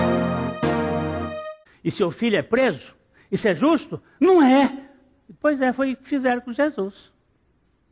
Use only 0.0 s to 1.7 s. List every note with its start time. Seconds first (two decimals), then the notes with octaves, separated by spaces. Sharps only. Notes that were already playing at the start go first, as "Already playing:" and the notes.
Already playing: F2 C3 F3 A#3 D#5
0.63 F2 D#3 A#3